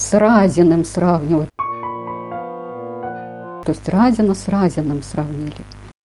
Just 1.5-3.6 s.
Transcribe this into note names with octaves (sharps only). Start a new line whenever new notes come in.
A#2 C#6
B5
F3
B5
B3 F5
A#2
F3 F#5
F4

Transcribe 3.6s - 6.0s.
то есть Разина с Разиным сравнили.